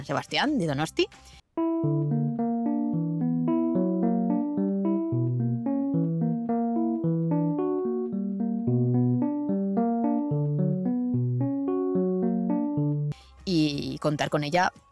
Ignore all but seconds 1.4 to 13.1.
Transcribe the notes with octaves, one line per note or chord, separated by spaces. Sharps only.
E4
D3
A#3
A#3
D4
E3
B3
E4
F#3
A#3
D4
G3
E4
B2
A#3
C#4
E3
A#3
A#3
E4
E3
D4
F#4
A#3
G3
A#3
B2
B3
D4
G3
A#3
D4
D3
F#3
B3
B2
C#4
F#4
F#3
A#3
D4
D3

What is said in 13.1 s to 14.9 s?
y contar con ella